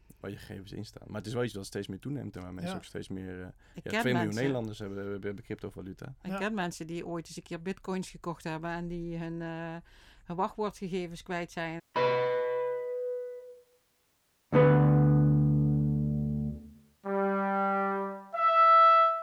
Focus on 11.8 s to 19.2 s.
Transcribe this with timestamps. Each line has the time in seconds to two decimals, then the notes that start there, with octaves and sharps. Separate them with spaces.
11.96 B4 D#5 B5
14.52 D2 D3 B3 B4
17.06 G3
18.35 E5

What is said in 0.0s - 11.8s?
waar je gegevens in staan. Maar het is wel iets dat steeds meer toeneemt en waar mensen Ja. ook steeds meer... eh ik ja, ken 2 miljoen mensen, Nederlanders hebben, hebben, hebben cryptovaluta. Ik Ja. ken mensen die ooit eens een keer bitcoins gekocht hebben en die hun, eh, hun wachtwoordgegevens kwijt zijn.